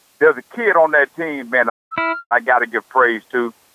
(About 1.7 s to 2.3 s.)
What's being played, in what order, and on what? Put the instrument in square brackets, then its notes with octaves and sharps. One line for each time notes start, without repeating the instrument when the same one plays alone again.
[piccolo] E6
[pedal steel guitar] E4 [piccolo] F6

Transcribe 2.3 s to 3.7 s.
I got to give praise to